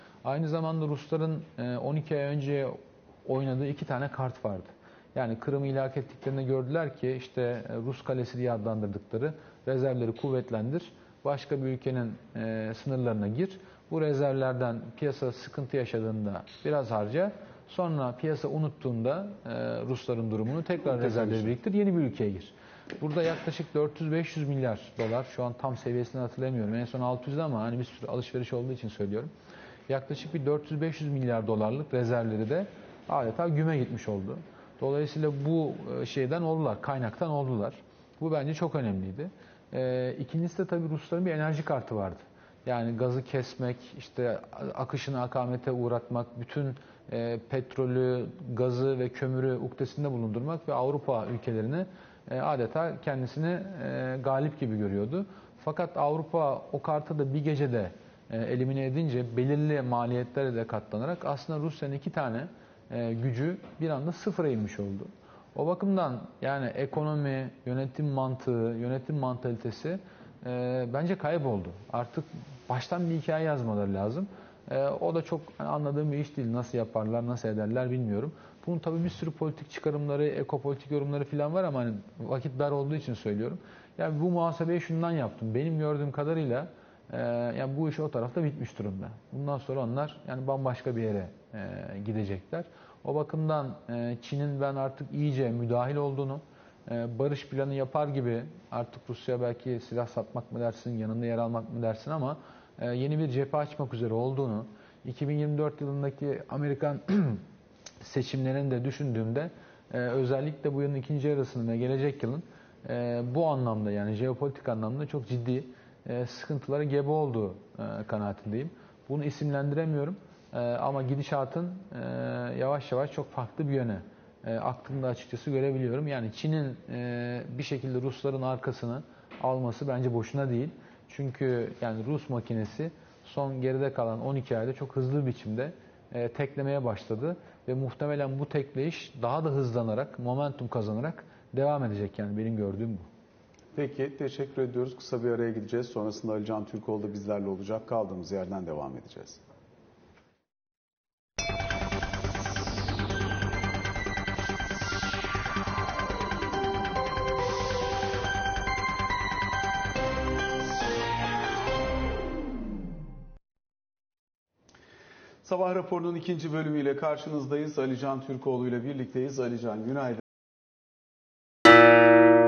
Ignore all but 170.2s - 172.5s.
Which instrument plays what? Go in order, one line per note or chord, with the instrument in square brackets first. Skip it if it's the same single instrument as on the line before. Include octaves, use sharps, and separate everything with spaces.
[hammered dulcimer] A#2 [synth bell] E4